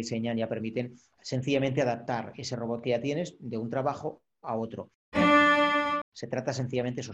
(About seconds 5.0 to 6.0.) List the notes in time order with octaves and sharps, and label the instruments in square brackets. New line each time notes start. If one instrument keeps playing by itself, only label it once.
[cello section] D4